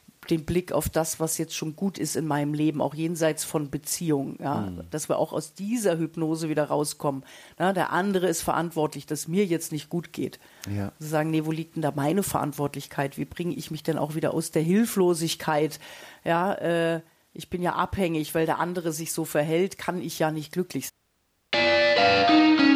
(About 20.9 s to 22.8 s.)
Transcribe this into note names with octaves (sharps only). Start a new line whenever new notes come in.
D5 G#5
B4 F5
D#4
C#4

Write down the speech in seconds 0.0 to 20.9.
den Blick auf das, was jetzt schon gut ist in meinem Leben, auch jenseits von Beziehungen, ja, mhm. dass wir auch aus dieser Hypnose wieder rauskommen. Ja, der andere ist verantwortlich, dass mir jetzt nicht gut geht. Ja. Sie sagen, nee, wo liegt denn da meine Verantwortlichkeit? Wie bringe ich mich denn auch wieder aus der Hilflosigkeit? Ja, äh, ich bin ja abhängig, weil der andere sich so verhält, kann ich ja nicht glücklich